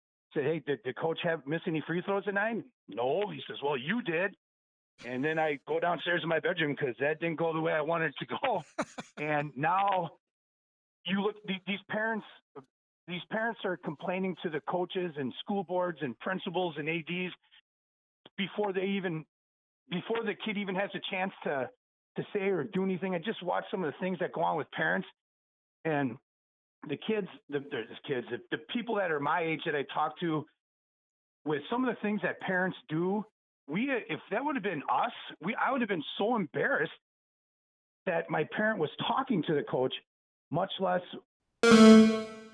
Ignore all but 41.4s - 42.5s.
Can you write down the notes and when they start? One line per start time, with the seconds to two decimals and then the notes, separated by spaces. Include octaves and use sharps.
41.63 A#3
41.71 A3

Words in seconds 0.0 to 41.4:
said, "Hey, did the coach have miss any free throws tonight?" No, he says, "Well, you did." And then I go downstairs in my bedroom because that didn't go the way I wanted it to go. and now you look, these parents, these parents are complaining to the coaches and school boards and principals and ADs before they even, before the kid even has a chance to, to say or do anything. I just watch some of the things that go on with parents and the kids, the, the kids, the, the people that are my age that I talk to with some of the things that parents do we if that would have been us, we I would have been so embarrassed that my parent was talking to the coach, much less